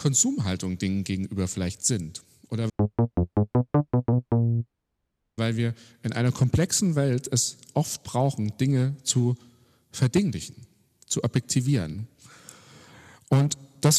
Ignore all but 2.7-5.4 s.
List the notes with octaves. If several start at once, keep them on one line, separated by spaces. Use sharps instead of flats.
G#2
A#2
F2
G#2
B2
D3
B2
A#2
B2
A#2